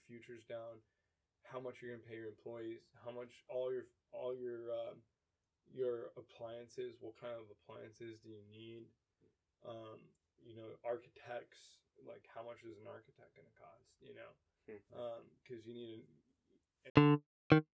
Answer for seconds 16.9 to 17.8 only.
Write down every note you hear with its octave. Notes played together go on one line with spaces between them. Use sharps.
D3
D#3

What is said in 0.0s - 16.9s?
futures down, how much you're gonna pay your employees, how much all your all your um, your appliances, what kind of appliances do you need? Um, you know, architects, like how much is an architect going to cost? You know, because you need, a,